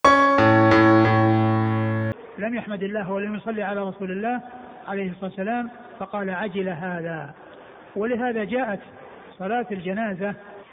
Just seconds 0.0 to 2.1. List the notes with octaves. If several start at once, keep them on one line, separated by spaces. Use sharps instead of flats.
C#4 C#6
A2
A2
A2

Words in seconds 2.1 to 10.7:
لم يحمد الله ولم يصلي على رسول الله عليه الصلاة والسلام فقال عجل هذا. ولهذا جاءت صلاة الجنازة